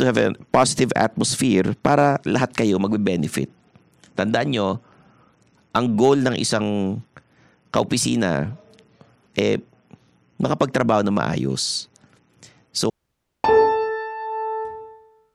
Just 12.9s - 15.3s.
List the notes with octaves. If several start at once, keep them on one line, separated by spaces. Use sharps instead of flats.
A4 A5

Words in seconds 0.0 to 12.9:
to have a positive atmosphere para lahat kayo magbe-benefit. Tandaan nyo, ang goal ng isang kaopisina eh makapagtrabaho na maayos. So